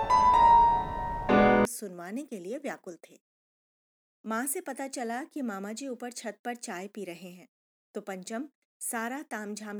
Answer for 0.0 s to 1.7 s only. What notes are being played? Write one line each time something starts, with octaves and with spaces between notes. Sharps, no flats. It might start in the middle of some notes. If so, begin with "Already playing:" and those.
Already playing: A3 C#4 A5
B5
A#5
B2 G#3 B3 D4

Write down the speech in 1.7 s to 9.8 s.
सुनवाने के लिए व्याकुल थे। माँ से पता चला कि मामा जी ऊपर छत पर चाय पी रहे हैं तो पंचम सारा तामझाम